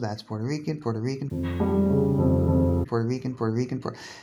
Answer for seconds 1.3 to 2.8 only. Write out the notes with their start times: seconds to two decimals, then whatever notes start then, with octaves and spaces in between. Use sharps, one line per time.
1.31 F2
1.60 G3
1.90 C#3
2.18 F2
2.47 F2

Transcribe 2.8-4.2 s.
Puerto Rican. Puerto Rican. Puerto,